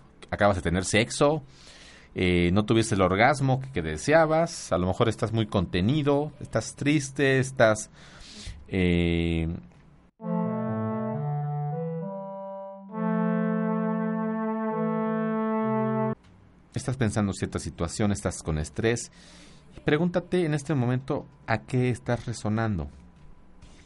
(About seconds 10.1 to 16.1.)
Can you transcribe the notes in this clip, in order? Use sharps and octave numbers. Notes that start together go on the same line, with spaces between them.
F3 A3
B2
A2
B2
D3
D3
E3
G3
F3 A3
E3 A3
E3
C3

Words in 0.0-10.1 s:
acabas de tener sexo, eh, no tuviste el orgasmo que, deseabas, a lo mejor estás muy contenido, estás triste, estás, eh,